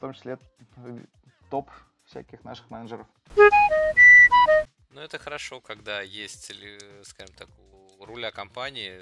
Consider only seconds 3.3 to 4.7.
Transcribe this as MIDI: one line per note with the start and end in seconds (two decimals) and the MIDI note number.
3.37 3.47 68
3.52 3.69 80
3.70 3.91 75
3.97 4.26 95
4.31 4.45 83
4.47 4.58 75